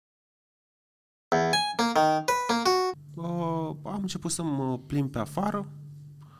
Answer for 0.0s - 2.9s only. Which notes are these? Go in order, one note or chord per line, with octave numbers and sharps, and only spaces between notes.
E2
G#5
A#3
D#3
B4
A#3
F#4